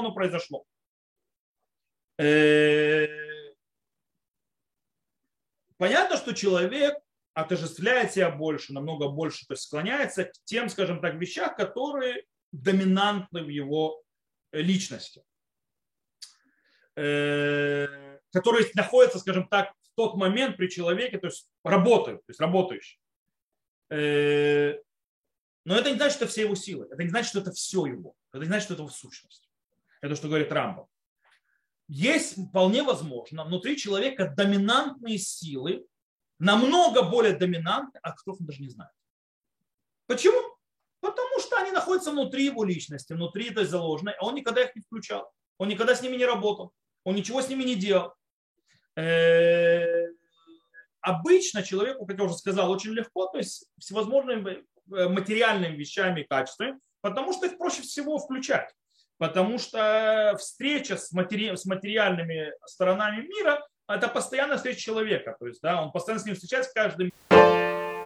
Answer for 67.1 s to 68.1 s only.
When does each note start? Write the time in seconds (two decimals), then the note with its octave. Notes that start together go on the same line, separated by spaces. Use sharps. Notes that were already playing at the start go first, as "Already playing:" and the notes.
67.31 F3 A4 C5 D5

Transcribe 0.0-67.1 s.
оно произошло. Э, понятно, что человек отождествляет себя больше, намного больше, то есть склоняется к тем, скажем так, вещах, которые доминантны в его личности, э, которые находятся, скажем так, в тот момент при человеке, то есть работают, то есть работающий. Э, но это не значит, что это все его силы. Это не значит, что это все его. Это не значит, что это его сущность. Это что говорит Рамбов. Есть вполне возможно внутри человека доминантные силы, намного более доминантны, а которых он даже не знает. Почему? Потому что они находятся внутри его личности, внутри этой заложенной, а он никогда их не включал. Он никогда с ними не работал. Он ничего с ними не делал. Э, обычно человеку, как я уже сказал, очень легко, то есть всевозможными э, материальными вещами качествами, потому что их проще всего включать. Потому что встреча с, матери... с материальными сторонами мира– это постоянная встреча человека. То есть да, он постоянно с ним встречается каждую